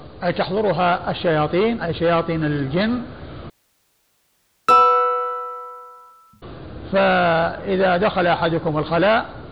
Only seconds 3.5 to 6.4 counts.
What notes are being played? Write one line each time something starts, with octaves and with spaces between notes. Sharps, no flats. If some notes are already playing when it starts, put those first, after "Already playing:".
B4 F#5 E6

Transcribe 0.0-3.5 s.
أي تحضرها الشياطين أي شياطين الجن.